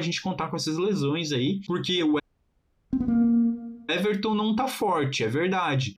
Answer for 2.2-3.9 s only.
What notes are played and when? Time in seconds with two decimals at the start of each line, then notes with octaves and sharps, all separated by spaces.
2.93 C4
3.00 B3
3.08 A#3